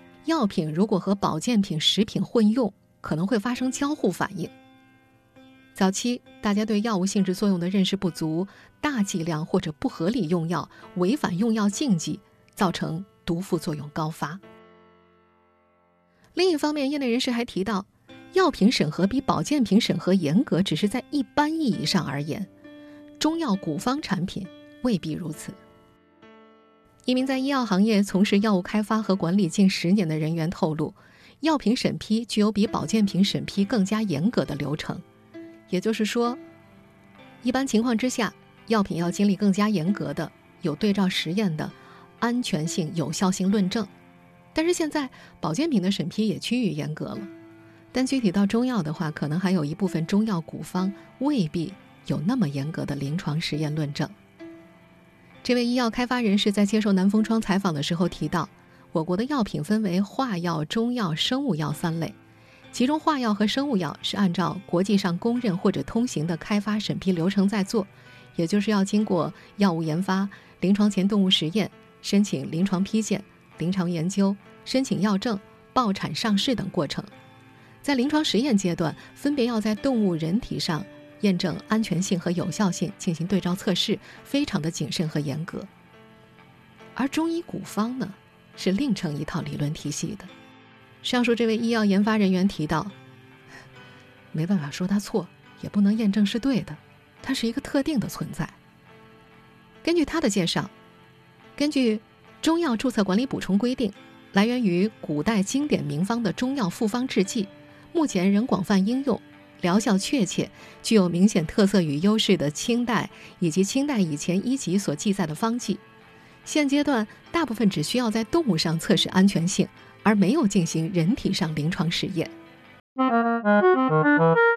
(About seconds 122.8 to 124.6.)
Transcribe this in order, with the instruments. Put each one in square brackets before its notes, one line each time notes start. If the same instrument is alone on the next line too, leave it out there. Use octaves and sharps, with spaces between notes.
[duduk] C4
A#3
A#3
G#3
F#4
C4
D#3
D4
E3
A#4